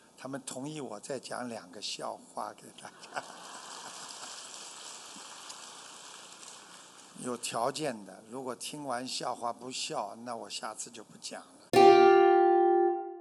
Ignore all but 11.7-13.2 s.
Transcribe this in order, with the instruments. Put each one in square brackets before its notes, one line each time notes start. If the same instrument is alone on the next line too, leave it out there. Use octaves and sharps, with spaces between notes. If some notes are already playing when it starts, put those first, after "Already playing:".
[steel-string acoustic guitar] F4 G4